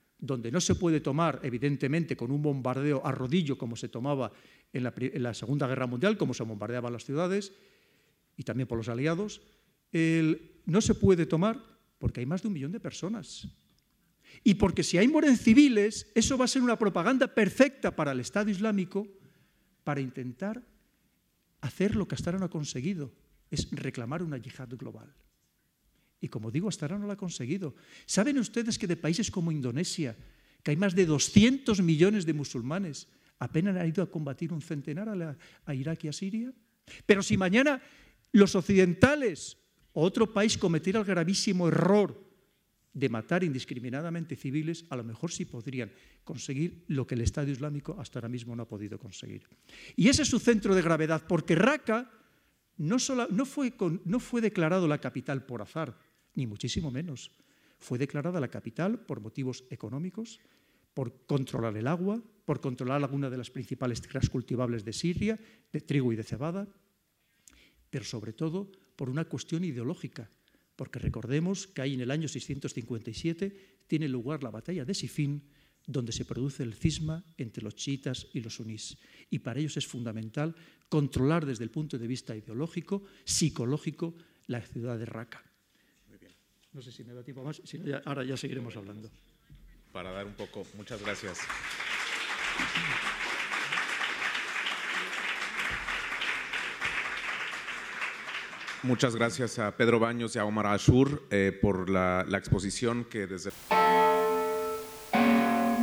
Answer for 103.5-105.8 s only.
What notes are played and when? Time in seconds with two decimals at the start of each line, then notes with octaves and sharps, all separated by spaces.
103.71 A4 D#5 A5
105.13 A#3 C#5 F#5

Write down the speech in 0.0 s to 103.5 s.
donde no se puede tomar, evidentemente, con un bombardeo a rodillo como se tomaba en la, Segunda Guerra Mundial, como se bombardeaban las ciudades, y también por los aliados, no se puede tomar porque hay más de un millón de personas. Y porque si hay mueren civiles, eso va a ser una propaganda perfecta para el Estado Islámico para intentar hacer lo que hasta no ha conseguido, es reclamar una yihad global. Y como digo, hasta no lo ha conseguido. ¿Saben ustedes que de países como Indonesia, que hay más de 200 millones de musulmanes, apenas han ido a combatir un centenar a, Irak y a Siria? Pero si mañana los occidentales o otro país cometiera el gravísimo error de matar indiscriminadamente civiles, a lo mejor sí podrían conseguir lo que el Estado Islámico hasta ahora mismo no ha podido conseguir. Y ese es su centro de gravedad, porque Raqqa no, fue, fue declarado la capital por azar, ni muchísimo menos. Fue declarada la capital por motivos económicos, por controlar el agua, por controlar alguna de las principales tierras cultivables de Siria, de trigo y de cebada, pero sobre todo por una cuestión ideológica, porque recordemos que ahí en el año 657 tiene lugar la batalla de Sifín, donde se produce el cisma entre los chiitas y los sunís. Y para ellos es fundamental controlar desde el punto de vista ideológico, psicológico, la ciudad de Raqqa. No sé si me da tiempo más, si ahora ya seguiremos hablando. Para dar un poco, muchas gracias. Muchas gracias a Pedro Baños y a Omar Ashur eh, por la, exposición que desde